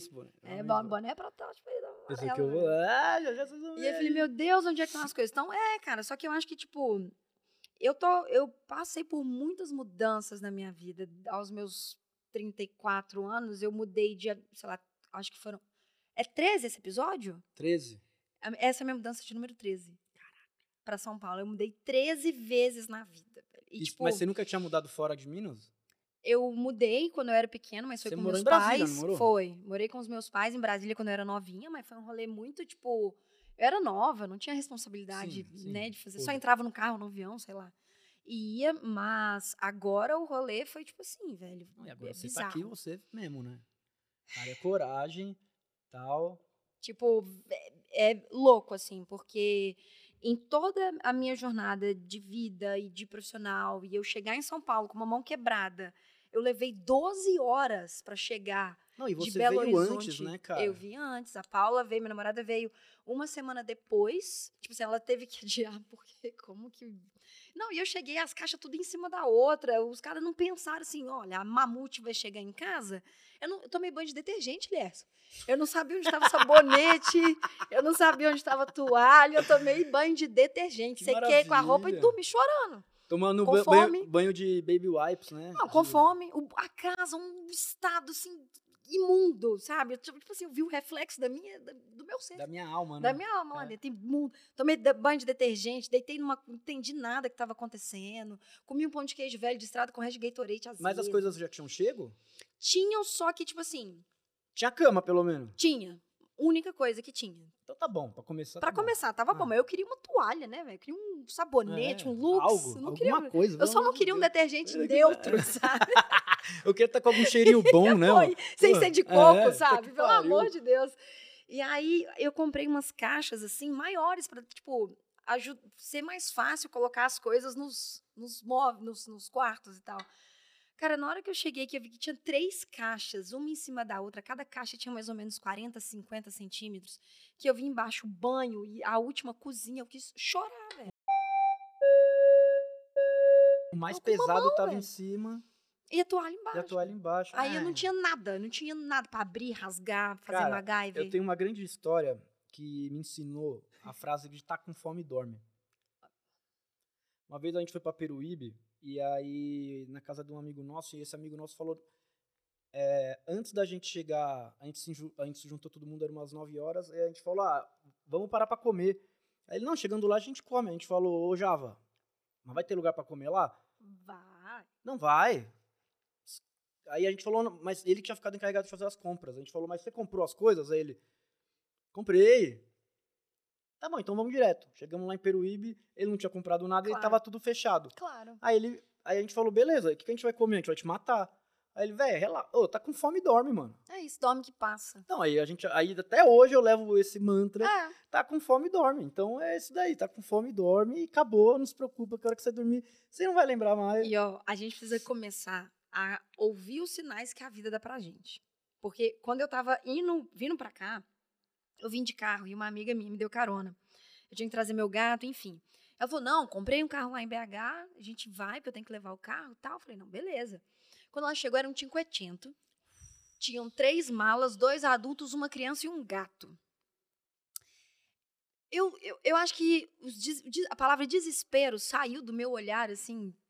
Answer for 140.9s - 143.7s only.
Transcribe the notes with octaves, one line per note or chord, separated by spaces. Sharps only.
G5
C#5
C#5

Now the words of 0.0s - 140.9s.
esse boné. eu É, esse boné. boné protótipo aí Pensei que eu vou. Ah, já já vocês vão E eu falei, meu Deus, onde é que estão as coisas? Então, é, cara, só que eu acho que, tipo, eu tô. Eu passei por muitas mudanças na minha vida. Aos meus 34 anos, eu mudei de, sei lá, acho que foram. É 13 esse episódio? 13. A- Essa é a minha mudança de número 13. Pra São Paulo. Eu mudei 13 vezes na vida. E, Isso- tipo, mas você nunca tinha mudado fora de Minas? eu mudei quando eu era pequena, mas foi Você com morou meus em Brasília, pais. não morou? Foi. Morei com os meus pais em Brasília quando eu era novinha, mas foi um rolê muito, tipo. Eu era nova, não tinha responsabilidade, Sim, sim. né, de fazer. Só entrava no carro, no avião, sei lá. E ia, mas agora o rolê foi tipo assim, velho. E agora é você bizarro. tá aqui, você mesmo, né? Cara, é coragem, tal. Tipo, é, é louco, assim, porque em toda a minha jornada de vida e de profissional, e eu chegar em São Paulo com uma mão quebrada, eu levei 12 horas pra chegar Não, e de você Belo veio Horizonte. antes, né, cara? Eu vi antes. A Paula veio, minha namorada veio uma semana depois. Tipo assim, ela teve que adiar, porque como que. Não, e eu cheguei, as caixas tudo em cima da outra. Os caras não pensaram assim: olha, a mamute vai chegar em casa. Eu, não, eu tomei banho de detergente, Lierson. Eu não sabia onde estava sabonete, eu não sabia onde estava toalha. Eu tomei banho de detergente. Que Sequei com a roupa e maravilha. dormi chorando. Tomando banho, banho de baby wipes, né? Não, com De- fome. O- a casa, um estado assim, imundo, sabe? Tipo tipo assim, eu vi o reflexo da minha, da- do meu ser. Da minha alma, né? Da minha alma lá É. dentro. Tem mundo. Tomei banho de detergente, deitei numa. Não entendi nada que estava acontecendo. Comi um pão de queijo velho de estrada com resto de Gatorade azedo. Mas as coisas já tinham chego? Tinham só que, tipo assim, Tinha cama, pelo menos. tinha. Única coisa que tinha. Então tá bom, pra começar. Pra tá bom. começar, tava bom. Ah. Mas eu queria uma toalha, né, velho? Eu queria um sabonete, É, um lux. Algo, não alguma queria. coisa. Eu só não queria um Deus. detergente neutro, sabe? Eu queria estar com algum cheirinho bom, né? Foi, sem ser de é, coco, puta sabe? Pelo pariu. amor de Deus. E aí eu comprei umas caixas assim maiores para tipo ser mais fácil colocar as coisas nos nos, móveis, nos nos quartos e tal. Cara, na hora que eu cheguei aqui, eu vi que tinha três caixas, uma em cima da outra. Cada caixa tinha mais ou menos 40, 50 centímetros. Que eu vi embaixo o banho e a última cozinha. Eu quis chorar, velho.